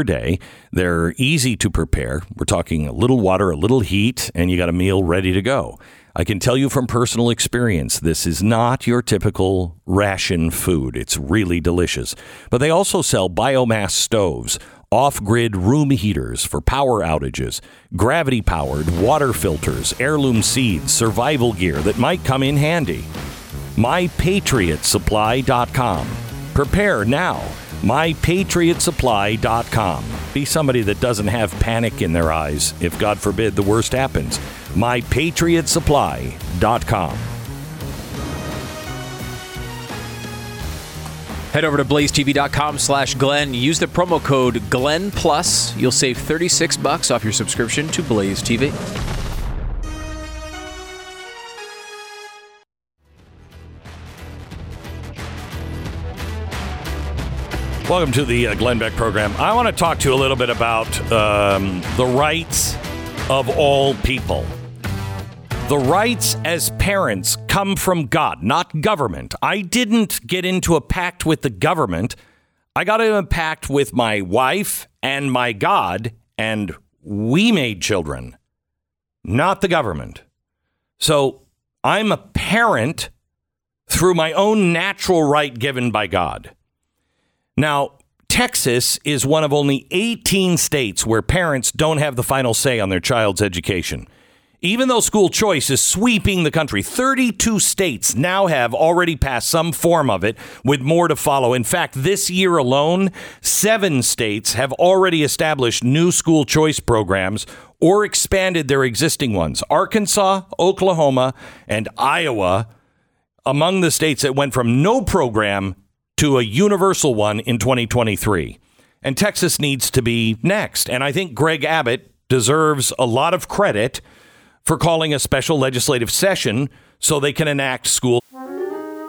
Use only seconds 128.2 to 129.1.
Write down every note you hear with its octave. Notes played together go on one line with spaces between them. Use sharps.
C4
C#4 F#4
D4 G4
D#4 G#4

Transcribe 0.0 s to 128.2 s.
day. They're easy to prepare. We're talking a little water, a little heat, and you got a meal ready to go. I can tell you from personal experience, this is not your typical ration food. It's really delicious. But they also sell biomass stoves, off grid room heaters for power outages, gravity powered water filters, heirloom seeds, survival gear that might come in handy. MyPatriotSupply.com. Prepare now. MyPatriotSupply.com. Be somebody that doesn't have panic in their eyes if, God forbid, the worst happens. MyPatriotSupply.com. Head over to blazetv.com slash Glenn. Use the promo code Glenn Plus. You'll save 36 bucks off your subscription to Blaze TV. Welcome to the uh, Glenn Beck program. I want to talk to you a little bit about um, the rights of all people. The rights as parents come from God, not government. I didn't get into a pact with the government. I got into a pact with my wife and my God, and we made children, not the government. So I'm a parent through my own natural right given by God. Now, Texas is one of only 18 states where parents don't have the final say on their child's education. Even though school choice is sweeping the country, 32 states now have already passed some form of it, with more to follow. In fact, this year alone, seven states have already established new school choice programs or expanded their existing ones. Arkansas, Oklahoma, and Iowa among the states that went from no program to a universal one in 2023. And Texas needs to be next. And I think Greg Abbott deserves a lot of credit for calling a special legislative session so they can enact school